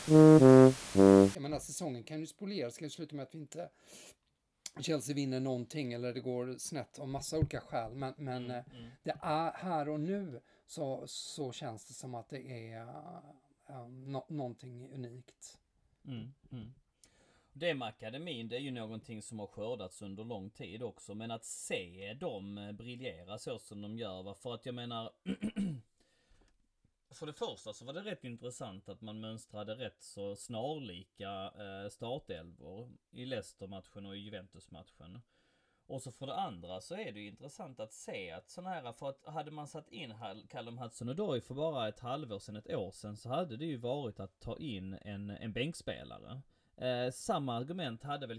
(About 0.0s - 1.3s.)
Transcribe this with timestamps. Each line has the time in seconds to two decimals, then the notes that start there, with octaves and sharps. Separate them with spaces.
0.10 D#3
0.40 C3
0.97 G2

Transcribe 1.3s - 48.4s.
jag menar säsongen kan ju spoleras, kan ju sluta med att vi inte Chelsea vinner någonting eller det går snett av massa olika skäl. Men, men eh, det är här och nu så, så känns det som att det är uh, no, någonting unikt. Mm, mm. Det med akademin, det är ju någonting som har skördats under lång tid också. Men att se dem eh, briljera så som de gör, för att jag menar... för det första så var det rätt intressant att man mönstrade rätt så snarlika eh, startelvor i Leicester-matchen och i Juventus-matchen. Och så för det andra så är det ju intressant att se att sådana här, för att hade man satt in Callum Hudson-Odoi för bara ett halvår sedan, ett år sedan, så hade det ju varit att ta in en, en bänkspelare. Eh, samma argument hade väl